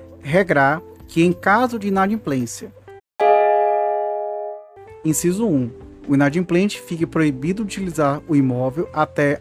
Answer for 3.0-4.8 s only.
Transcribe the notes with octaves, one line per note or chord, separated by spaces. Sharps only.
G#4 D#5 F5 G#5